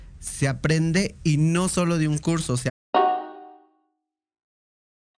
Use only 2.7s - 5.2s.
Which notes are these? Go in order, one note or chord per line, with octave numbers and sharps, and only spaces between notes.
D#4 F#4 G4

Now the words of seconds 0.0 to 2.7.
se aprende y no solo de un curso, se